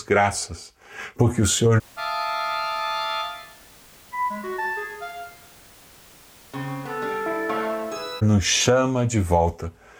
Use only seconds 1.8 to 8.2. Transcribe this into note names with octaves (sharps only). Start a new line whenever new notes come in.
E5 F5 A5 D6 D#6 F6
B5
G#3
F#4
A5
G#4
F5
C#3 C4
B3 A4
G3 D4
E4
A3 C5 C#5 F5
G#4 B4 E6